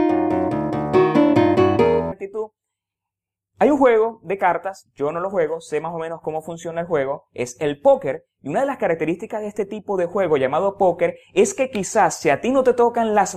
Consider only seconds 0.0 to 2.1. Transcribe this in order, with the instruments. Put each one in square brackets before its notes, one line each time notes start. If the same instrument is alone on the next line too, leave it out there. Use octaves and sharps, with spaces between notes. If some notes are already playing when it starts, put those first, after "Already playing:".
Already playing: [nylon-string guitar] D#4 F4
F#2
F#2
D2
D2
D#3 E4 F#4
D#2 D4 E4
G2 D#4 F4
G2 E4 F#4
E2 G#4 A#4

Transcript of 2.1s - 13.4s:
actitud. Hay un juego de cartas, yo no lo juego, sé más o menos cómo funciona el juego, es el póker, y una de las características de este tipo de juego llamado póker es que quizás si a ti no te tocan las